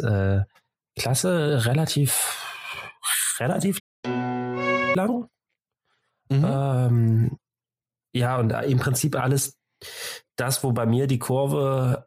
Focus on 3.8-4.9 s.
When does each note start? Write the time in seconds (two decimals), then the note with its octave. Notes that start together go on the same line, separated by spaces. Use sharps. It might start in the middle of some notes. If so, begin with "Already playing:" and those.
4.04 B2
4.57 C#5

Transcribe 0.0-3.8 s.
äh, klasse, relativ, relativ